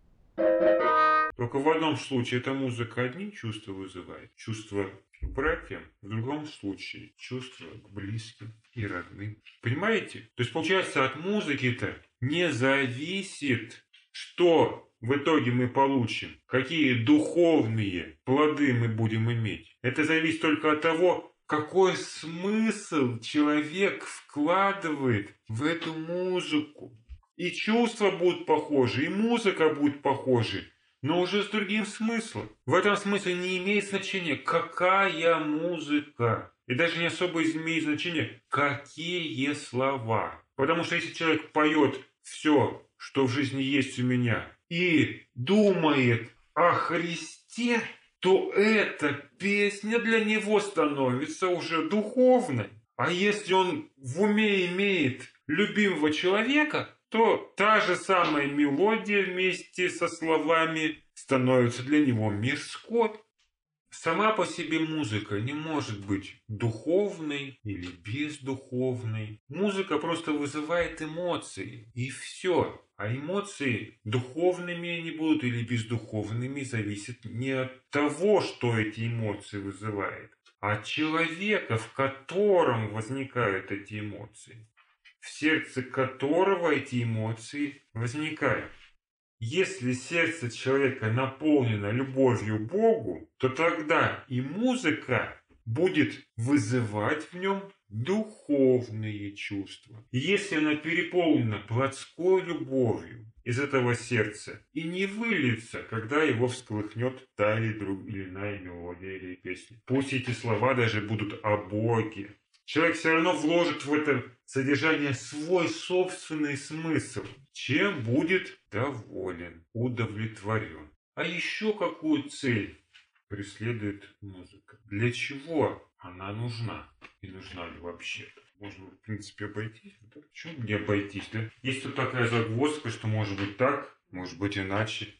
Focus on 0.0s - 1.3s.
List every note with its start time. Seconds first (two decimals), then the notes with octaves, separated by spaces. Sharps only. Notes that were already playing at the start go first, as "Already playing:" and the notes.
0.38 E4 C5 D#5
0.60 E4 C5 D#5
0.79 D#4 A#4 B4 D#5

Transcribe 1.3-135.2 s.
Только в одном случае эта музыка одни чувства вызывает. Чувства к братьям, в другом случае чувства к близким и родным. Понимаете? То есть получается от музыки-то не зависит, что в итоге мы получим, какие духовные плоды мы будем иметь. Это зависит только от того, какой смысл человек вкладывает в эту музыку. И чувства будут похожи, и музыка будет похожа, но уже с другим смыслом. В этом смысле не имеет значения, какая музыка. И даже не особо имеет значение, какие слова. Потому что если человек поет все, что в жизни есть у меня, и думает о Христе, то эта песня для него становится уже духовной. А если он в уме имеет любимого человека, то та же самая мелодия вместе со словами становится для него мирской. Сама по себе музыка не может быть духовной или бездуховной. Музыка просто вызывает эмоции, и все. А эмоции духовными они будут или бездуховными зависит не от того, что эти эмоции вызывает, а от человека, в котором возникают эти эмоции, в сердце которого эти эмоции возникают. Если сердце человека наполнено любовью Богу, то тогда и музыка будет вызывать в нем духовные чувства. Если она переполнена плотской любовью из этого сердца и не выльется, когда его всколыхнет та или друг или иная мелодия или песня. Пусть эти слова даже будут о Боге. Человек все равно вложит в это содержание свой собственный смысл, чем будет доволен, удовлетворен. А еще какую цель преследует музыка? Для чего она нужна? И нужна ли вообще-то? Можно, в принципе, обойтись. Да? Почему не обойтись, да? Есть тут такая загвоздка, что может быть так, может быть иначе.